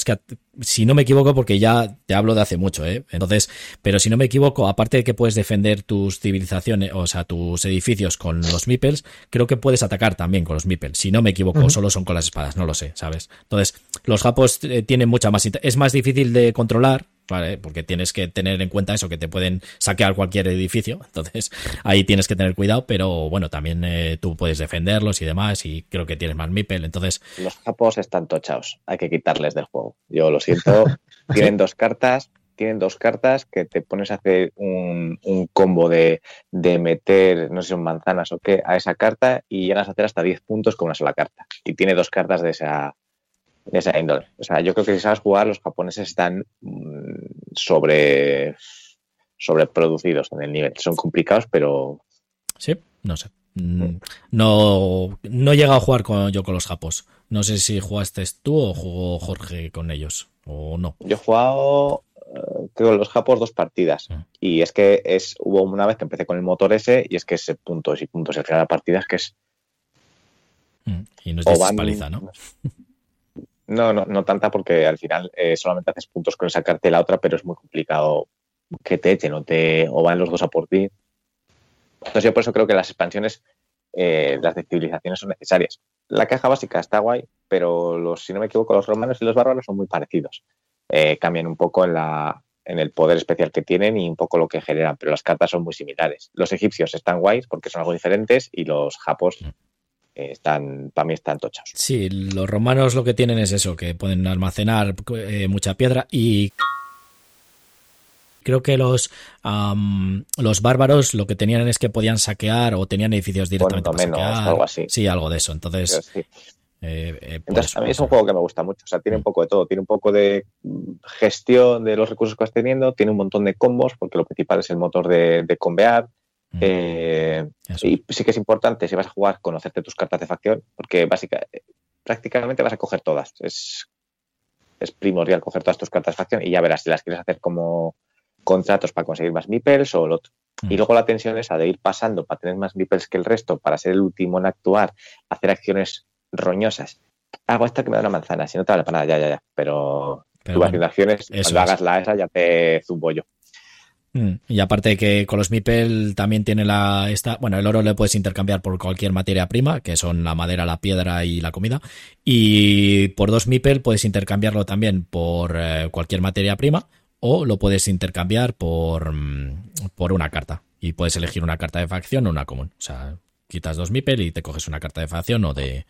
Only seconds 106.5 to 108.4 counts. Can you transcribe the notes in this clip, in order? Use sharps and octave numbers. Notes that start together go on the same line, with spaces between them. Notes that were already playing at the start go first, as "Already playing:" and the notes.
C#6 D#6 F6 A#6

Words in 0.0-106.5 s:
que, si no me equivoco, porque ya te hablo de hace mucho, ¿eh? Entonces, pero si no me equivoco, aparte de que puedes defender tus civilizaciones, o sea, tus edificios con los meeples, creo que puedes atacar también con los meeples. Si no me equivoco, solo son con las espadas, no lo sé, ¿sabes? Entonces, los japos eh, tienen mucha más, es más difícil de controlar, porque tienes que tener en cuenta eso, que te pueden saquear cualquier edificio, entonces ahí tienes que tener cuidado, pero bueno, también eh, tú puedes defenderlos y demás, y creo que tienes más Mipel, entonces... Los japos están tochados, hay que quitarles del juego, yo lo siento, tienen dos cartas, tienen dos cartas que te pones a hacer un, combo de, de, meter, no sé, son manzanas o qué, a esa carta y llegas a hacer hasta 10 puntos con una sola carta. Y tiene dos cartas de esa, de esa índole. O sea, yo creo que si sabes jugar, los japoneses están mm, sobre sobreproducidos en el nivel. Son complicados, pero. Sí, no sé. Mm, no, no he llegado a jugar con, yo con los japos. No sé si jugaste tú o jugó Jorge con ellos o no. Yo he jugado eh, creo los japos dos partidas ah. y es que es hubo una vez que empecé con el motor ese y es que ese puntos y puntos el final de la partida es que es mm, y no es paliza, ¿no? No, no, no tanta porque al final eh, solamente haces puntos con sacarte la otra, pero es muy complicado que te echen o, te, o van los dos a por ti. Entonces yo por eso creo que las expansiones, eh, las de civilizaciones son necesarias. La caja básica está guay, pero los, si no me equivoco, los romanos y los bárbaros son muy parecidos. Eh, cambian un poco en, la, en el poder especial que tienen y un poco lo que generan, pero las cartas son muy similares. Los egipcios están guays porque son algo diferentes y los japos mm están, para mí están tochados. Sí, los romanos lo que tienen es eso, que pueden almacenar eh, mucha piedra y